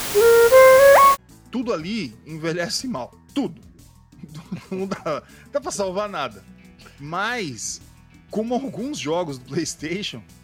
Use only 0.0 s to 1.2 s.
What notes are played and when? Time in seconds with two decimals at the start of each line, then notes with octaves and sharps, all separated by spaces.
0.15 G#4
0.21 A#4
0.51 C5
0.79 C#5
0.97 C#6